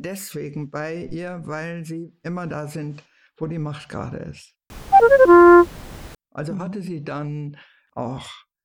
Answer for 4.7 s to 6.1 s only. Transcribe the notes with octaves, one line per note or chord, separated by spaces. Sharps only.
G5
A#4
C#5
C5
F4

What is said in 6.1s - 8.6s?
Also mhm. hatte sie dann auch